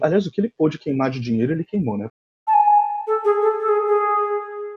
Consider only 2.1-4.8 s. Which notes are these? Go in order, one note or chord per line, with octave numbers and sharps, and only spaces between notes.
A5
G#5
A4
G#4
A4
A4
G#4
G#4